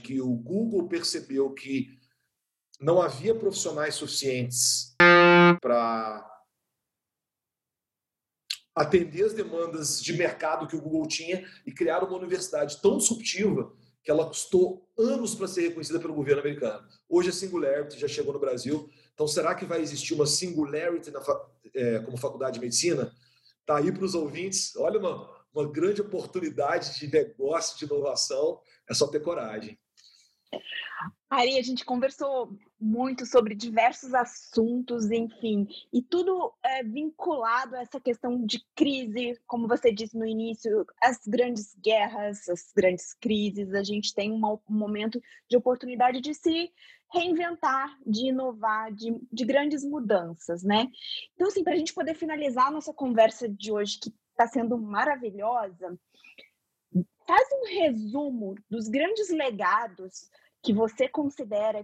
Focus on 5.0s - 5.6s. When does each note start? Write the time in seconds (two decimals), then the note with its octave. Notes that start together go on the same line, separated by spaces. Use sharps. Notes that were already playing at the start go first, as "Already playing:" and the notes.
Already playing: F3